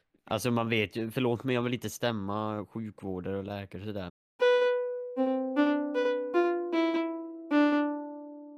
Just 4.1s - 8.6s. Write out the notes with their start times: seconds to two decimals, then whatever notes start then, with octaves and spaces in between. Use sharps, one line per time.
4.40 B4
5.17 C4
5.56 D4
5.95 B4
6.34 F4
6.73 E4
7.51 D4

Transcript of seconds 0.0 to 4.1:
Alltså man vet ju, förlåt men jag vill inte stämma sjukvårdare och läkare och sådär